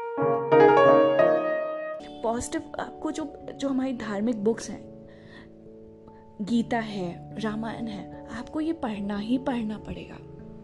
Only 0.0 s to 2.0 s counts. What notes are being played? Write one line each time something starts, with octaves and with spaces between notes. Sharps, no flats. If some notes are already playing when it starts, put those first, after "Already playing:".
Already playing: A#4
C#3 A#3 C#4
C#3 A#3 D#4 A#4
G#4
A#4
C#5
C#3 A#3 D#4
F3 A#3 D#4 D#5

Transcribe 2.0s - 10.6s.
पॉजिटिव आपको जो जो हमारी धार्मिक बुक्स हैं, गीता है, रामायण है, आपको ये पढ़ना ही पढ़ना पड़ेगा।